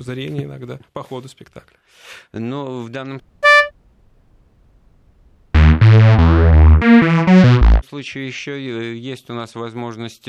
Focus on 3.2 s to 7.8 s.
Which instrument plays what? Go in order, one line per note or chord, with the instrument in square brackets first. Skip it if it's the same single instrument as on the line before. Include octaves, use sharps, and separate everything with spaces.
[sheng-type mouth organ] D5
[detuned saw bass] D#2
A2
E2
D#2
A#3
E3
F#3
B2
A1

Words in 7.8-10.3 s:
случае еще есть у нас возможность